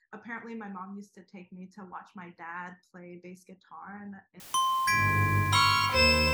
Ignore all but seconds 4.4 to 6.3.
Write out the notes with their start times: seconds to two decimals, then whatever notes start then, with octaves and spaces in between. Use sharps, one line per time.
4.54 C6
4.87 G1 G#2 G#6 B6 D7
5.52 B5 C#6 E6 F6 G7
5.92 D#2 C5 E7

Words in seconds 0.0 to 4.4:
apparently, my mom used to take me to watch my dad play bass guitar in,